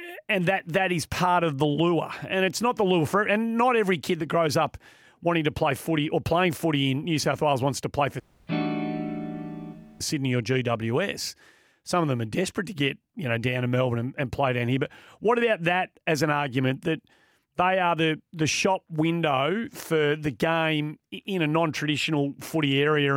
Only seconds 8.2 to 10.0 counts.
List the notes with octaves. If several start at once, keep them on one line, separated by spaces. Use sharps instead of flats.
E3 G3 A3 D4 D#4 F#4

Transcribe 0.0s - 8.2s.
and that that is part of the lure, and it's not the lure for and not every kid that grows up wanting to play footy or playing footy in New South Wales wants to play for